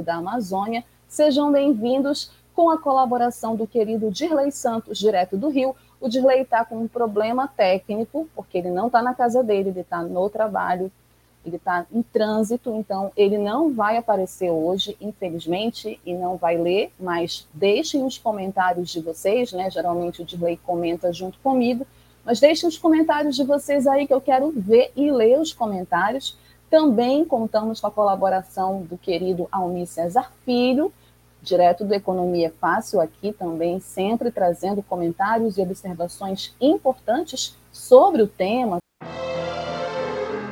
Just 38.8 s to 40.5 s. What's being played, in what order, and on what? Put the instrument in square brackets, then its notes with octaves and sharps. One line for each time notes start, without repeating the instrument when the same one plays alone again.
[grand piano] E1 E2 B2 [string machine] C5 E5
[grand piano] E1 E2 B2 [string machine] D5 F5
[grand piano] E1 E2 B2 [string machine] A4 C5
[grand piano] E1 E2 B2 [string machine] G#4
[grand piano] C3 G#3 D4 A4